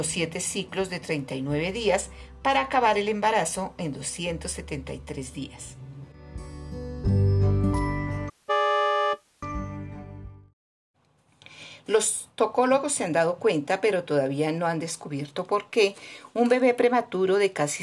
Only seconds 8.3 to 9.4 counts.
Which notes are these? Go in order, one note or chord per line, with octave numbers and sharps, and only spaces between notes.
G#4 D5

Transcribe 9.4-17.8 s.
Los tocólogos se han dado cuenta, pero todavía no han descubierto por qué un bebé prematuro de casi